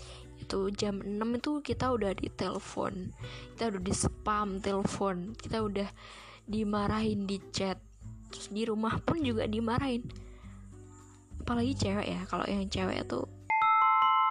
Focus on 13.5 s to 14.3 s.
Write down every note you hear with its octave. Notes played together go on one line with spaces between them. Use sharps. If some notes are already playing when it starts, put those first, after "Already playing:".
Already playing: A5 C7
E6
C6
C6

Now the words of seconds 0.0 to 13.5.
itu jam 6 itu kita udah di telepon kita udah di spam telepon kita udah dimarahin di chat. Terus di rumah pun juga dimarahin. Apalagi cewek ya kalau yang cewek tuh